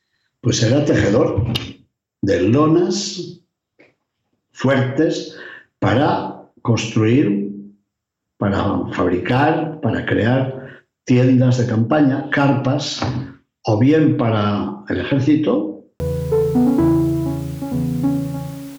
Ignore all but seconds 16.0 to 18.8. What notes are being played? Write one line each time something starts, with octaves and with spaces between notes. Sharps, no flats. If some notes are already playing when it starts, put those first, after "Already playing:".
Already playing: E2 C#3 E3 B4
A4
B3
C#4
E2 C#3 E3 E4
C#4
C#4
E2 C#3 E3 B3
C#4
C#4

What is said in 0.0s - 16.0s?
Pues era tejedor de lonas fuertes para construir, para fabricar, para crear tiendas de campaña, carpas, o bien para el ejército,